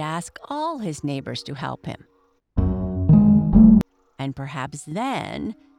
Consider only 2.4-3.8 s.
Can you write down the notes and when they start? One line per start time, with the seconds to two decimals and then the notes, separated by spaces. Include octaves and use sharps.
2.58 F#2
3.09 D#3 G#3
3.53 F#1 G3 A3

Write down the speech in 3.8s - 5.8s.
and perhaps then